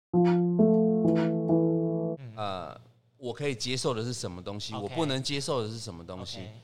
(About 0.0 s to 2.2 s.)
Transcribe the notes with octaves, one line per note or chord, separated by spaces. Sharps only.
F3
A3
E3
E3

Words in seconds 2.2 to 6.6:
呃，我可以接受的是什么东西，我不能接受的是什么东西。